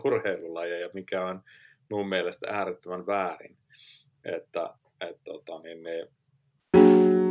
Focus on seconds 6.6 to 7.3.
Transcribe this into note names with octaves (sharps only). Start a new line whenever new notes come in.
F#3 A#3 D4 G#4